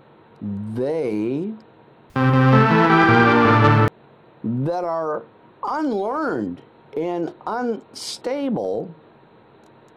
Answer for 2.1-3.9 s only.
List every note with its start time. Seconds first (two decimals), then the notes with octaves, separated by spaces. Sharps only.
2.16 C3
2.33 C3
2.52 A3
2.71 E3
2.90 G4
3.08 A#2
3.27 D4
3.45 A2
3.64 D3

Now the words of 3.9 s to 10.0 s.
that are unlearned and unstable